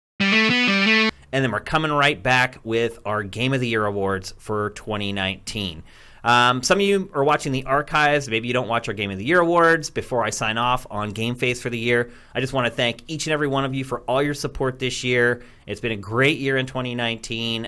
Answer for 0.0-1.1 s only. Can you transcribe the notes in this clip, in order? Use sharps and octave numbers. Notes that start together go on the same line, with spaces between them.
G3
A3
B3
G3
A3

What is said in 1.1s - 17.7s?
and then we're coming right back with our Game of the Year awards for 2019. Um, some of you are watching the archives. Maybe you don't watch our Game of the Year awards. Before I sign off on Game Face for the year, I just want to thank each and every one of you for all your support this year. It's been a great year in 2019.